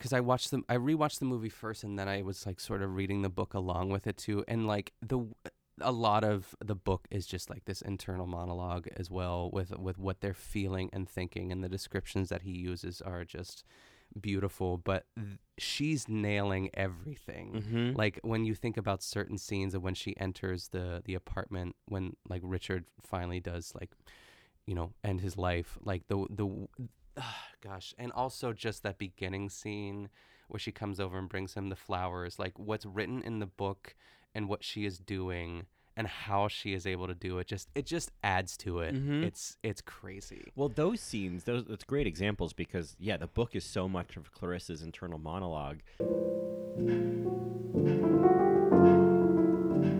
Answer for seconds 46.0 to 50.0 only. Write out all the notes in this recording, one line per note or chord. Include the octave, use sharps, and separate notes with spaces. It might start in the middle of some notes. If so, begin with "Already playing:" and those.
Already playing: A2 F3 G#3 C5 D5
B4
A#2 F3 G#3
F#4
G2 D3 F3 A3
E4
F4
F#4
G4
G4
F#2 C#3 F3 A3 F4
E4
E4
E4
F#2 D3 G3 A#3 E4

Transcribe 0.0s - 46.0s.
because I watched the, I rewatched the movie first, and then I was like sort of reading the book along with it too. And like the, a lot of the book is just like this internal monologue as well, with with what they're feeling and thinking, and the descriptions that he uses are just beautiful. But she's nailing everything. Mhm. Like when you think about certain scenes of when she enters the the apartment, when like Richard finally does like, you know, end his life. Like the the ah, gosh and also just that beginning scene where she comes over and brings him the flowers like what's written in the book and what she is doing and how she is able to do it just it just adds to it Mhm. it's it's crazy Well, those scenes, those that's great examples because yeah, the book is so much of Clarissa's internal monologue,